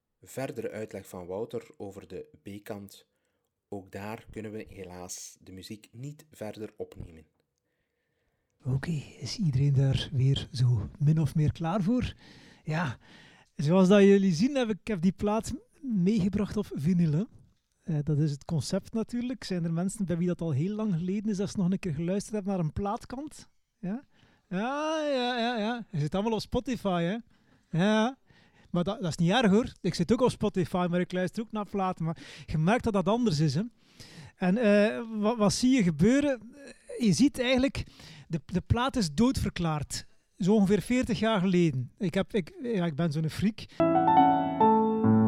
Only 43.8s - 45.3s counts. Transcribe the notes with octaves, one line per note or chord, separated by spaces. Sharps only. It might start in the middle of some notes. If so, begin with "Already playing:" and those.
Already playing: E3 C#4 E4 E5
F#5
A5
C#4 F#5
A3 A5
A2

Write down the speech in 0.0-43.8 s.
verdere uitleg van Wouter over de B-kant. Ook daar kunnen we helaas de muziek niet verder opnemen. Oké, is iedereen daar weer zo min of meer klaar voor? Ja, zoals dat jullie zien heb ik heb die plaat meegebracht op vinyl. Uh, dat is het concept natuurlijk. Zijn er mensen bij wie dat al heel lang geleden is dat ze nog een keer geluisterd hebben naar een plaatkant? Ja, ja, ja, ja. ja. Je zit allemaal op Spotify, hè? Ja, maar dat, dat, is niet erg hoor. Ik zit ook op Spotify, maar ik luister ook naar platen. Maar je merkt dat dat anders is, hè? En uh, wat, wat zie je gebeuren? Je ziet eigenlijk de, de plaat is doodverklaard. Zo ongeveer 40 jaar geleden. Ik, heb, ik, ja, ik ben zo'n freak.